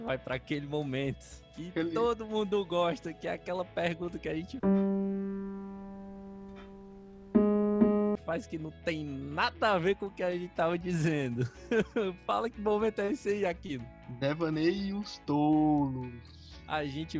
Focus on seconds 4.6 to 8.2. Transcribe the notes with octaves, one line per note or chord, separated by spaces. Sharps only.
G3
G#3
G#3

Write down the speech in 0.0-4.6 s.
vai para aquele momento que todo mundo gosta, que é aquela pergunta que a gente